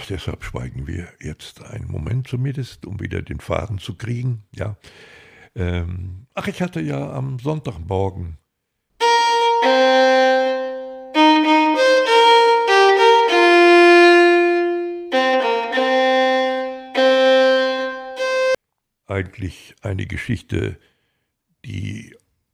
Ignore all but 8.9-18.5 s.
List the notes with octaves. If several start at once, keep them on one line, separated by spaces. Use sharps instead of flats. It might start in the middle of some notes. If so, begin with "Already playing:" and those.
A#4
C4
D#4
D#4
C5
A#4
G4
A#4
F4
C4
A#3
C4
C4
C5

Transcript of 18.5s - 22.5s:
eigentlich eine Geschichte, die